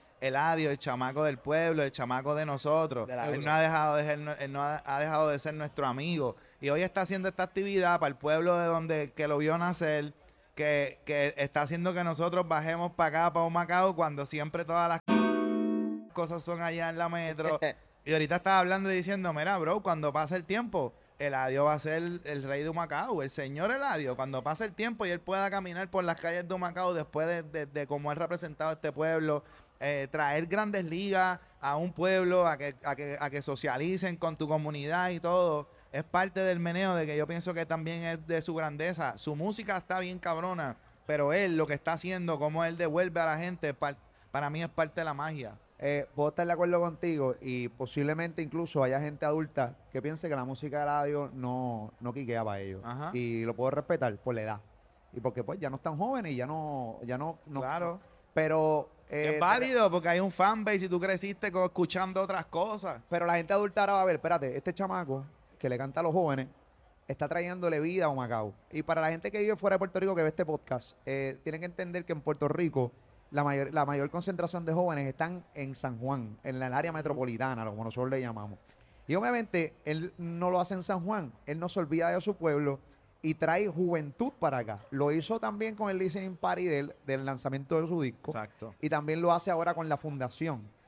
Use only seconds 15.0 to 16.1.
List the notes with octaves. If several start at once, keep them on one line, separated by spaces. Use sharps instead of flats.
A3 B3 D#4 F#4 G4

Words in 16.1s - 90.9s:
cosas son allá en la metro. Y ahorita estaba hablando y diciendo, mira, bro, cuando pase el tiempo, Eladio va a ser el, rey de Humacao, el señor Eladio. Cuando pase el tiempo y él pueda caminar por las calles de Humacao después de, de, de cómo él representado este pueblo, eh, traer grandes ligas a un pueblo, a que, a, que, a que socialicen con tu comunidad y todo, es parte del meneo de que yo pienso que también es de su grandeza. Su música está bien cabrona, pero él lo que está haciendo, cómo él devuelve a la gente, par- para mí es parte de la magia. Eh, puedo estar de acuerdo contigo y posiblemente incluso haya gente adulta que piense que la música de radio no, no quiquea para ellos. Ajá. Y lo puedo respetar por la edad. Y porque pues ya no están jóvenes y ya no, ya no, no- Claro. Pero eh, es válido porque hay un fanbase y tú creciste escuchando otras cosas. Pero la gente adulta ahora va a ver, espérate, este chamaco que le canta a los jóvenes está trayéndole vida a Humacao. Y para la gente que vive fuera de Puerto Rico que ve este podcast, eh, tienen que entender que en Puerto Rico la mayor, la mayor concentración de jóvenes están en San Juan, en el área metropolitana, como nosotros le llamamos. Y obviamente él no lo hace en San Juan, él no se olvida de su pueblo y trae juventud para acá. Lo hizo también con el listening party del, del lanzamiento de su disco. Exacto. Y también lo hace ahora con la fundación.